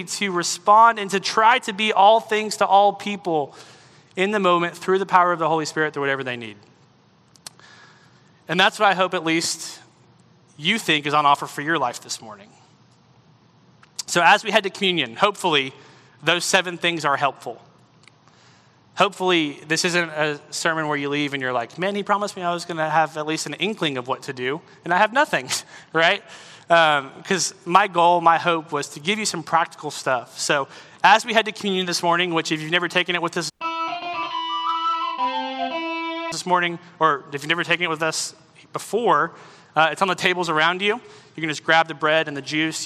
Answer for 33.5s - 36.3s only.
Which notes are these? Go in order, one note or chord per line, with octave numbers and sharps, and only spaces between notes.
E4 E6
F4
F4
E4 D6
F4
E4 C6
D6
D6
E6
E6
C6
C4 B5
A5
G#5
F5
E4 E5